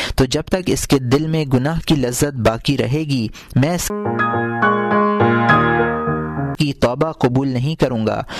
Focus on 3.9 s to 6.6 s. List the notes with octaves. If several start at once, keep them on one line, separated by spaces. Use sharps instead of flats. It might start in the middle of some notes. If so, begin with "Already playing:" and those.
Already playing: G#3
A#2
D#6 G#6
A#2
G#3 C#6 F#6
G#3
A#2
D#2 D#6 G#6
A#3
D#2
C#3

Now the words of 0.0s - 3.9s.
تو جب تک اس کے دل میں گناہ کی لذت باقی رہے گی، میں اس